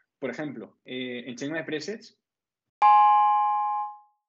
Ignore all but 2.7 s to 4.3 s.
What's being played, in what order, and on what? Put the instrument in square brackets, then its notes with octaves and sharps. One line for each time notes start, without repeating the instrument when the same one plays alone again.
[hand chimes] G#5 C6